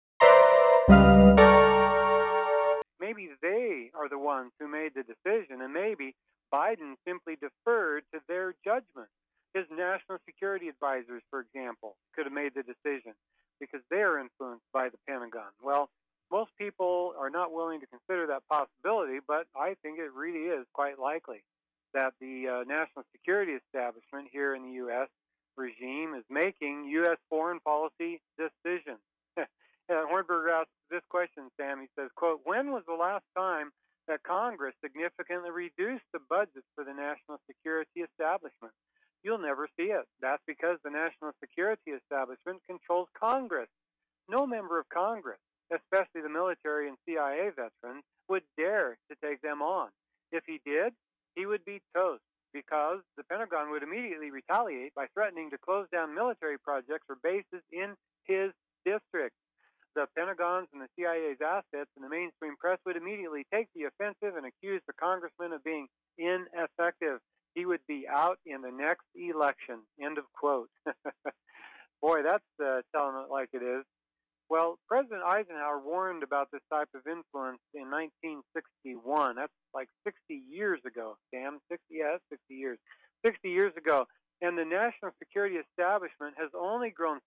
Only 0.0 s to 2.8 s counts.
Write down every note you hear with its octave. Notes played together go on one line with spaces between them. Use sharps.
B4 C5 D5 E5 A#5 C6
C#2 G3 B4 D#5 F5 F6
A4 D5 G5 A#5 C#6 F6